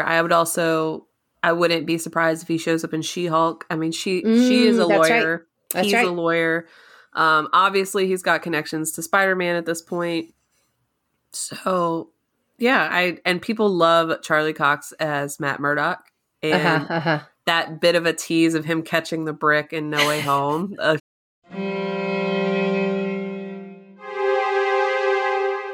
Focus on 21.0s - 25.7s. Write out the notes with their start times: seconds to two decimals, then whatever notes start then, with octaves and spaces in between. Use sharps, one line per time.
21.49 F3 G3
23.96 G4 G#4 C5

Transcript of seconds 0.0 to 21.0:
I would also I wouldn't be surprised if he shows up in She-Hulk. I mean she she is a Mm, that's right. lawyer. That's he's right. a lawyer. Um obviously he's got connections to Spider-Man at this point. So, yeah, I and people love Charlie Cox as Matt Murdock and Uh-huh, uh-huh. That bit of a tease of him catching the brick in No Way Home, uh,